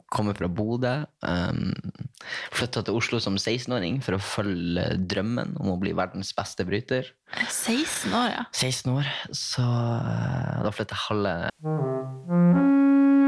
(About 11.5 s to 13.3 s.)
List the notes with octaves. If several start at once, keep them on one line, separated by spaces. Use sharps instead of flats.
D#3
C3
F3
C#4